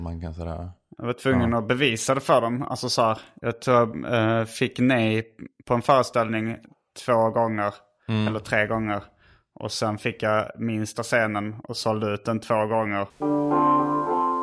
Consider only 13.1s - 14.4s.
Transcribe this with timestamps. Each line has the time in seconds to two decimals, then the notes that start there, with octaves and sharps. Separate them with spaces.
13.22 D3 G3
13.51 C4 F4 A4
13.78 G3
14.06 C4 F4 A4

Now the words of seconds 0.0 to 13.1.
man kan sådär. Jag var tvungen att bevisa det för dem. Alltså så här, jag tror jag eh, fick nej på en föreställning två gånger. Eller tre gånger. Och sen fick jag minsta scenen och sålde ut den två gånger.